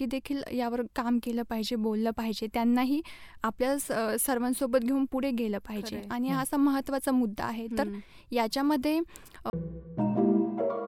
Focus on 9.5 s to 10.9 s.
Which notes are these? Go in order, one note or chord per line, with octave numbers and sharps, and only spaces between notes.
B1 E3
B2 G#3 D#4 F5 E7
G#3 A#3 E4 G4 F5
A#4 C#5 E5 F5 B5
B5 C#6 D6 F6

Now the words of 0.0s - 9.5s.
देखील यावर काम केलं पाहिजे बोललं पाहिजे त्यांनाही आपल्या सर्वांसोबत घेऊन पुढे गेलं पाहिजे. आणि हं. असा महत्त्वाचा मुद्दा आहे तर. याच्यामध्ये